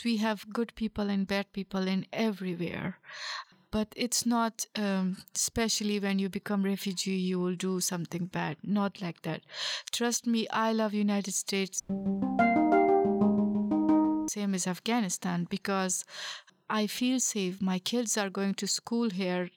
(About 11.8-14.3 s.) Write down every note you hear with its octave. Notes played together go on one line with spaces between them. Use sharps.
G3
G3
C4
A#3 F5
D#4
G4 F5
G4
G#3
G#3
G#3
G#3
D#4
D#4
D#4